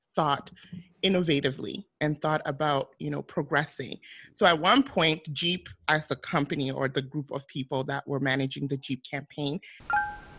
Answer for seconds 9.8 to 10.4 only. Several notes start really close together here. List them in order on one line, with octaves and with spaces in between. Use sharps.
F6 G#5 G6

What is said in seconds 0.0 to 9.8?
thought innovatively and thought about you know progressing so at one point jeep as a company or the group of people that were managing the jeep campaign